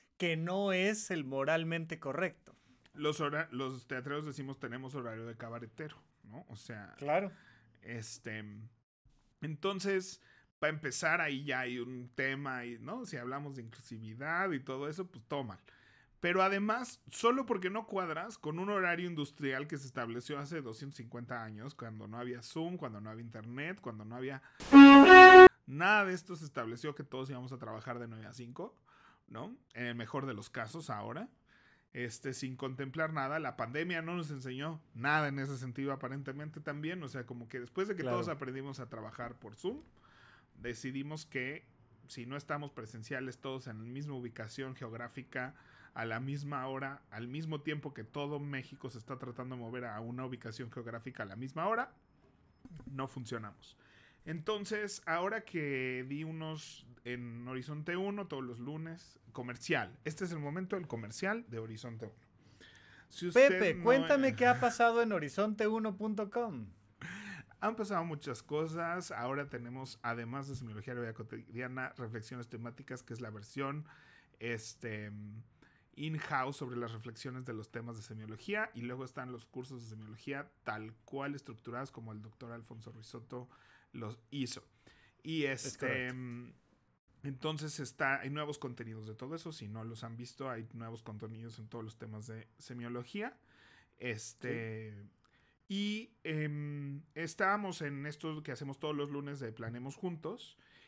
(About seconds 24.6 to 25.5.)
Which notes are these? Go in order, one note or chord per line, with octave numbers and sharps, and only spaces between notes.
C#4
F#4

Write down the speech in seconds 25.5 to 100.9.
nada de esto, se estableció que todos íbamos a trabajar de 9 a 5, ¿no? En el mejor de los casos ahora. Este, sin contemplar nada, la pandemia no nos enseñó nada en ese sentido aparentemente también, o sea, como que después de que todos aprendimos a trabajar por Zoom, decidimos que si no estamos presenciales todos en la misma ubicación geográfica, a la misma hora, al mismo tiempo que todo México se está tratando de mover a una ubicación geográfica a la misma hora, no funcionamos. Entonces, ahora que di unos en Horizonte 1 todos los lunes, comercial. Este es el momento del comercial de Horizonte 1. Pepe, cuéntame qué ha pasado en horizonte1.com. Han pasado muchas cosas. Ahora tenemos, además de semiología de vida cotidiana, reflexiones temáticas, que es la versión este, in-house sobre las reflexiones de los temas de semiología y luego están los cursos de semiología tal cual estructurados como el doctor Alfonso Risotto los hizo. Y este... Entonces está, hay nuevos contenidos de todo eso. Si no los han visto, hay nuevos contenidos en todos los temas de semiología. Este. Y em, estábamos en esto que hacemos todos los lunes de Planemos Juntos.